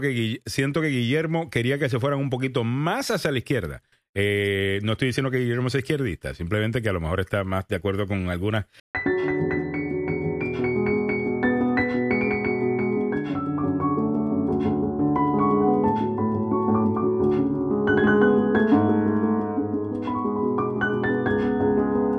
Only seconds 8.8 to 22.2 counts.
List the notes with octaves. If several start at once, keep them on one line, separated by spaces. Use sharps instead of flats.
B6
F#3 A6
D3
B6
E2
B6
F#3
D3 C#7
F#3
E2 C#7
E2
B2 D7
B2
C#7
G#3
C#7
B2
B2 C#7
B2
B3 A6
B3
B3 B6
B2
G#3 C#7
D7
B3 C#7
B2 C#7
B2
G#3 C#7
B2
D3 G#6
F#2
E6
D3
D6
F#2
D3 C#6
A3
A3
F#2
D2
D2
D2
D3
D3 B5
G#3
C#6
G#3
F#5
B3
A2 A5
F#3
A2 B5
A2
F#3 C#6
A2
D6
A2
D6
F#3
D2
C#3
C#3
G#3
D2 F#6
G#6
G#3 F#6
B3 F#6
G#3
A3 G#6
G#2
A3
A3
A3
A3
G#2
G#2
B3
B3 B5
C#6
G#3
B5
B2
B2 D6
G#3
F#6
B2
A6
B3
C#2 G#6
B3
C#2
G#3
B3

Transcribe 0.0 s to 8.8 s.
que, siento que Guillermo quería que se fueran un poquito más hacia la izquierda. Eh, no estoy diciendo que Guillermo es izquierdista, simplemente que a lo mejor está más de acuerdo con algunas